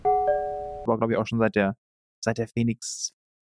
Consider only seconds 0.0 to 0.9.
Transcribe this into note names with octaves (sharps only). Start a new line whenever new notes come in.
G#4 F#5
D5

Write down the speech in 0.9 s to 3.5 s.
aber, glaube ich, auch schon seit der, seit der Phoenix